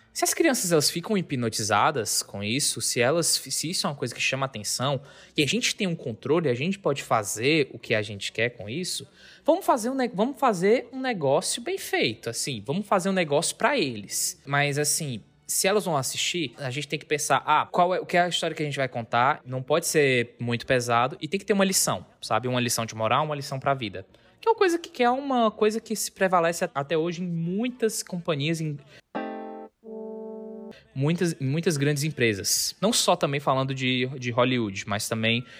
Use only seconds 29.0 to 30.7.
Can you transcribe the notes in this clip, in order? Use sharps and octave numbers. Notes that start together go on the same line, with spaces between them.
A3 C4 D#4 G4
G3 A3